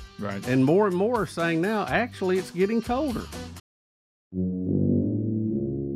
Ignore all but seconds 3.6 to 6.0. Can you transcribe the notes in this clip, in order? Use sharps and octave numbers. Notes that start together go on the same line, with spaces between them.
F#2
G1
A2
C#2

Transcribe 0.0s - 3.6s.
Right. And more and more are saying now, actually, it's getting colder.